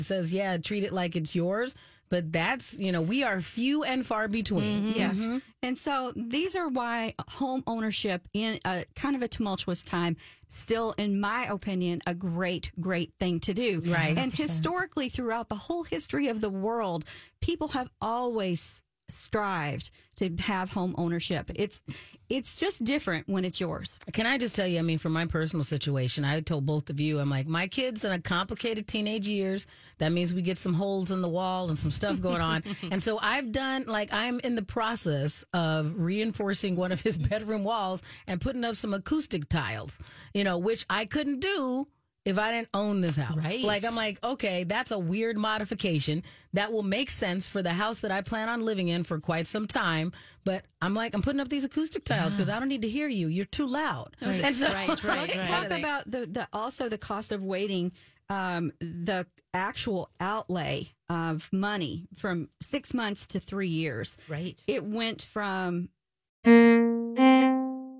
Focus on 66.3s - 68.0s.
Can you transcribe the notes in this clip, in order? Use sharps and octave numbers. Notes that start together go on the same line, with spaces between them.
A#3
C4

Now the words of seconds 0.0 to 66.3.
says, yeah, treat it like it's yours. But that's, you know, we are few and far between. Mm-hmm. Mm-hmm. Yes. And so these are why home ownership in a kind of a tumultuous time still in my opinion a great great thing to do. Right. And historically throughout the whole history of the world, people have always strived to have home ownership. It's it's just different when it's yours. Can I just tell you, I mean, from my personal situation, I told both of you, I'm like, my kids in a complicated teenage years. That means we get some holes in the wall and some stuff going on. and so I've done, like, I'm in the process of reinforcing one of his bedroom walls and putting up some acoustic tiles, you know, which I couldn't do if I didn't own this house. Right. Like, I'm like, okay, that's a weird modification that will make sense for the house that I plan on living in for quite some time. But I'm like, I'm putting up these acoustic tiles because I don't need to hear you. You're too loud. And so, Right, right, Let's right. talk about the, the also the cost of waiting, um, the actual outlay of money from six months to three years. Right. It went from